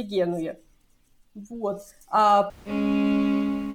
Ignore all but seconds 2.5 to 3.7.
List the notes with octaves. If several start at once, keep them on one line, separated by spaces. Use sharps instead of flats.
G#3 C#4